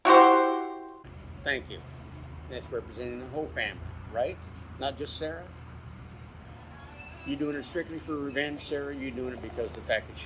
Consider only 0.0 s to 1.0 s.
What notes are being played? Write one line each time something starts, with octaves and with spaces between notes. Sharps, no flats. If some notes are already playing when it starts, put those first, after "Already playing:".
E4 F#4 G4 C5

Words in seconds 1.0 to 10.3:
it. Thank you. That's representing the whole family, right? Not just Sarah? You doing it strictly for revenge, Sarah? You doing it because of the fact that